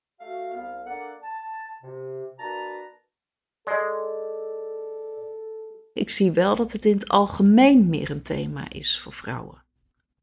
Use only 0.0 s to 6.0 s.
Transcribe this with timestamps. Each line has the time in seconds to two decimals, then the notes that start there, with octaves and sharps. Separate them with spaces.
0.21 A3 F#4 F5
0.52 C2 B3 F5
0.86 A#3 D4 A4 D5 F#5
1.23 A5
1.83 C3
2.39 A#3 D4 F#4 B4 A5 A#5
3.67 G#3 A4 D5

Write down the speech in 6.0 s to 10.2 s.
Ik zie wel dat het in het algemeen meer een thema is voor vrouwen.